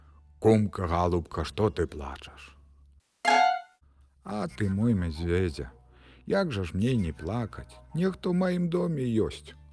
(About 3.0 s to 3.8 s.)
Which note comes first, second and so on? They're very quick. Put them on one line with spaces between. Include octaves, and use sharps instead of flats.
F5 G#5 F#5